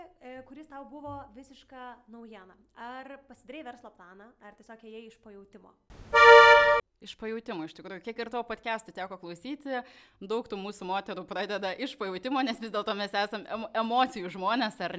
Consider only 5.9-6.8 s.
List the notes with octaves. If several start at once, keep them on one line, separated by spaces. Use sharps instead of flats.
A#4 D5